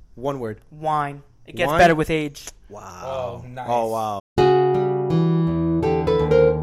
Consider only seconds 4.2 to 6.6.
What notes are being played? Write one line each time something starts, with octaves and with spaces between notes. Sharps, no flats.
C#3 F#4 G#4
G3
E3
E2
D3 G4 A4
A4 B4
D#2
A#4 C5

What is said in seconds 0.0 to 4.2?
One word. Wine. It gets Wine? better with age. Wow. Oh, nice. Oh wow.